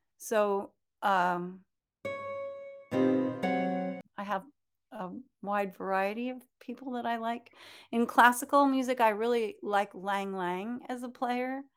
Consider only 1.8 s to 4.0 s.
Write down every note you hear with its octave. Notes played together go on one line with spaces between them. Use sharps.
C#5
B2 D#3 C4 F4 G4
F#3 C4 C#5 F#5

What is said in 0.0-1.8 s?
So um,